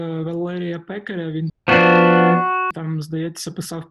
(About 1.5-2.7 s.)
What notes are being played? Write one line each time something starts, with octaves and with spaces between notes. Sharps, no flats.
F3 B3 D4 F#4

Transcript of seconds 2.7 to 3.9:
там здається писав